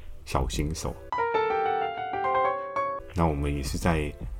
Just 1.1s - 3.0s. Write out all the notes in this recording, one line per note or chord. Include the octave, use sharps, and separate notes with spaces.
B5
A#4 A#5
A4 A5
G4 G5
F#5
F5
F#5
G4 G5
C5 C6
C5 C6
C#5 C#6
C#5 C#6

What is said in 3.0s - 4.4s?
那我们也是在